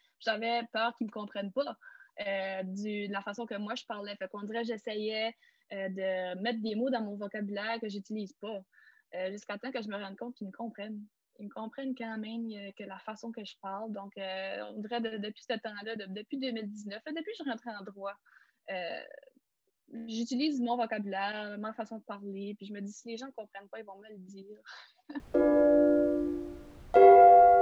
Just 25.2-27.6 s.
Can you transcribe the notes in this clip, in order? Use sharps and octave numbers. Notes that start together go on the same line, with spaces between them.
D4 F4 B4 D5
G4 B4 F5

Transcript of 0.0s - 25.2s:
J'avais peur qu'ils me comprennent pas euh, de la façon que moi je parlais. Fait qu'on dirait que j'essayais euh, de mettre des mots dans mon vocabulaire que j'utilise pas euh, jusqu'à temps que je me rende compte qu'ils me comprennent ils comprennent quand même euh, que la façon que je parle. Donc, euh, on dirait depuis ce temps-là, depuis 2019, depuis que je suis rentrée en droit, euh, j'utilise mon vocabulaire, ma façon de parler, puis je me dis, si les gens ne comprennent pas, ils vont me le dire.